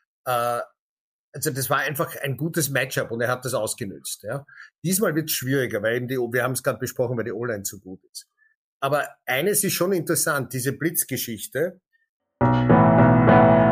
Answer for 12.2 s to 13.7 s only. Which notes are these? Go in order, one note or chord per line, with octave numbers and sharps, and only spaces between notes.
B1
A2 E3 B3
B1
A2 E3 B3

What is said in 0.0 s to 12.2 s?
äh, also das war einfach ein gutes Matchup und er hat das ausgenützt. Ja. Diesmal wird es schwieriger, weil eben die, wir haben es gerade besprochen, weil die O-Line so gut ist. Aber eines ist schon interessant, diese Blitzgeschichte.